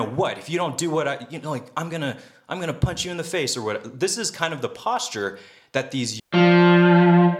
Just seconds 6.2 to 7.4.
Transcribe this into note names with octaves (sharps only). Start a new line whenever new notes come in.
F3 D5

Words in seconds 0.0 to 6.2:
know what, if you don't do what I you know like I'm to I'm to punch you in the face or what. This is kind of the posture that these